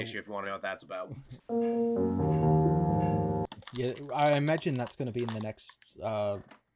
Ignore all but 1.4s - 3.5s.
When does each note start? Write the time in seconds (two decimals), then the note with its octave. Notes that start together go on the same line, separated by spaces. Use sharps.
1.49 A#3
1.73 A#3
1.96 F#2
2.19 D#2
2.42 D#2
2.65 F3
2.88 G#2
3.11 G#2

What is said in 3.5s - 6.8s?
Yeah, I imagine that's going to be in the next uh,